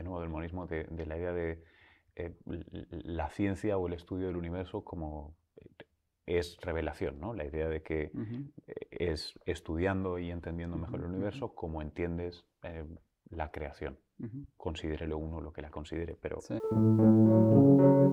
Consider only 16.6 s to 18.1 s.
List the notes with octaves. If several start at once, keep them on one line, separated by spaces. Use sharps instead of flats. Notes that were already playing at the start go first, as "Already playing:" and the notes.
Already playing: A4
A2
A2
F#3
C#3
F#3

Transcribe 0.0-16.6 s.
nuevo del monismo, de, la idea de eh, la ciencia o el estudio del universo como eh, es revelación, ¿no? La idea de que eh, es estudiando y entendiendo mejor el universo como entiendes la creación. Considere lo uno lo que la considere, pero